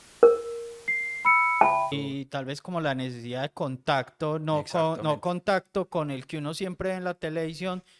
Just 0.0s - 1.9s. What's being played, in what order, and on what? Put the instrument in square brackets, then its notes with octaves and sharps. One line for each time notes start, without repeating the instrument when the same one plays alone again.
[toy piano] A#4
[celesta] C7
B5 E6 C#7
[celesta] E5 G5 B5 [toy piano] A5